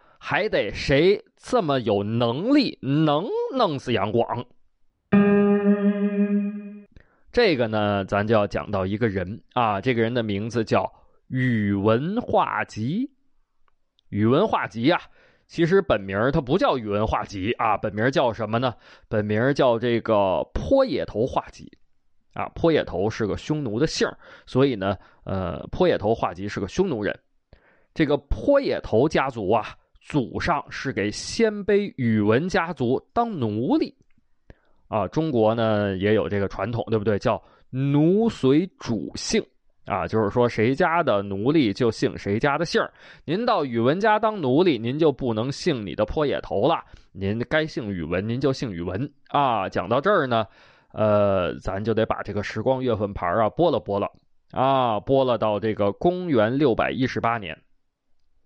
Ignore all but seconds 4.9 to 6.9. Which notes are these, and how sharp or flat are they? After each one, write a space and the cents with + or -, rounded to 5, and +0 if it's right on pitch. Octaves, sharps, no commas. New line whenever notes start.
G#3 -35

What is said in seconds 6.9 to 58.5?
这个呢，咱就要讲到一个人啊，这个人的名字叫宇文化及。宇文化及呀，其实本名他不叫宇文化及啊，本名叫什么呢？本名叫这个坡野头化及啊。坡野头是个匈奴的姓所以呢，呃，坡野头化及是个匈奴人。这个坡野头家族啊，祖上是给鲜卑宇文家族当奴隶。啊，中国呢也有这个传统，对不对？叫奴随主姓啊，就是说谁家的奴隶就姓谁家的姓您到宇文家当奴隶，您就不能姓你的破野头了，您该姓宇文，您就姓宇文啊。讲到这儿呢，呃，咱就得把这个时光月份牌啊拨了拨了啊，拨了到这个公元六百一十八年。